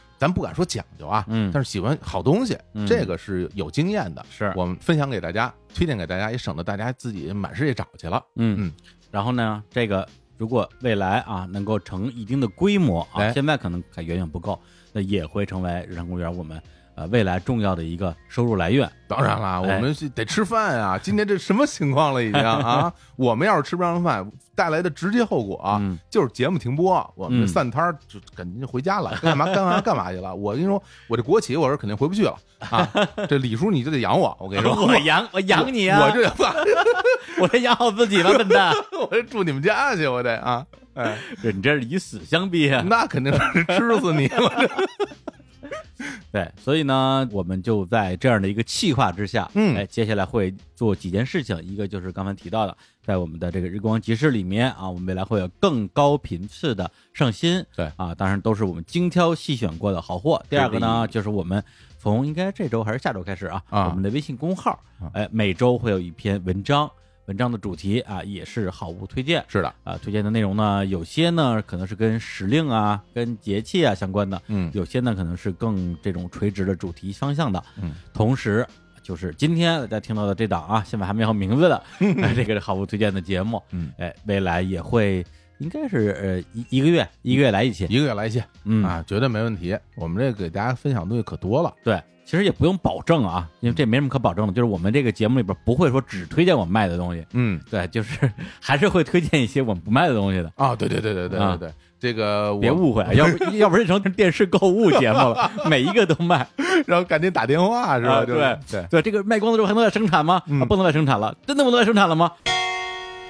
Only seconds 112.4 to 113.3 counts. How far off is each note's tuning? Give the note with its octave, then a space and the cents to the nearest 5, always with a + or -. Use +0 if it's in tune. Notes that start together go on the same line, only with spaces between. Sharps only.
F#4 +0 A#4 +0 F5 +0